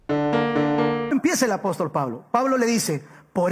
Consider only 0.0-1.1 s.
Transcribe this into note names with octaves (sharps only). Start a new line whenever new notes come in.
D3
A#3
D3
A#3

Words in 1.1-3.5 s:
empieza el apóstol Pablo. Pablo le dice, por